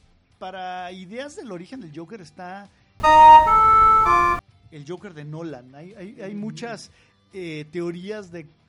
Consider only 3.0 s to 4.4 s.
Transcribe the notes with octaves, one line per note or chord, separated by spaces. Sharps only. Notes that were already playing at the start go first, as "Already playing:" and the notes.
D#4 A#5 D#6
A4
F4 D6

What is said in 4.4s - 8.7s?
el Joker de Nolan. Hay, hay, hay muchas eh, teorías de,